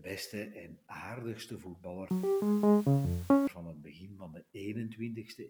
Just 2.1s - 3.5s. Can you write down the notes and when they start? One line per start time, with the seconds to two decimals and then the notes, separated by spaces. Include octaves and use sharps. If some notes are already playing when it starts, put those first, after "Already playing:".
2.11 F#3
2.23 G4
2.42 G#3
2.63 G#3
2.87 C#3
3.05 F2
3.30 C#4